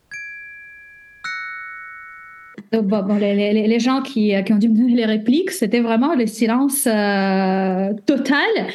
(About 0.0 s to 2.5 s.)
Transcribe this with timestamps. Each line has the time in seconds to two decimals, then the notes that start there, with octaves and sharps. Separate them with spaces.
0.11 G#6 D7
1.24 E6 F#6 A#6 C#7